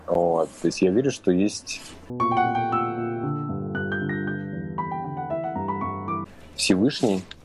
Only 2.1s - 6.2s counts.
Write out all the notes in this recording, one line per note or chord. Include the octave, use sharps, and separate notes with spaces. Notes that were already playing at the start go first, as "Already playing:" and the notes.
Already playing: B2
A#2 C#6
G5
F#5
A#2
G5
A#2 E6
A#2
D3
G2
G2 F#6
G6
D3
A#6
D3 G6
E2
E2 B5
G5
D3 G5
F#5
E3 E5
F#5
G2 A#5
B5
G2 C#6
E3 D6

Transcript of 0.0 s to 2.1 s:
Вот. То есть я верю, что есть